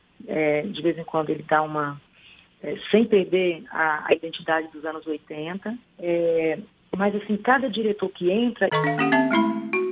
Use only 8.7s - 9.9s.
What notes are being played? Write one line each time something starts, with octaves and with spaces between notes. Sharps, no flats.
D#3 A4 D#5 A#5 C#6
D4 F5
A#3 C#4 G4 F#5
C4 E5 A5
G#3 A3 E4 B5
F#4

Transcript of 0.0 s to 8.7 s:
é, de vez em quando, ele dá uma... É, sem perder a, a, identidade dos anos 80. É, mas, assim, cada diretor que entra,